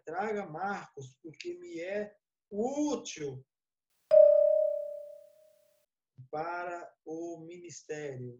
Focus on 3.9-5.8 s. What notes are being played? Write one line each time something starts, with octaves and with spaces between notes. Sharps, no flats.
D5 D#5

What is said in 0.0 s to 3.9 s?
Traga Marcos, porque me é útil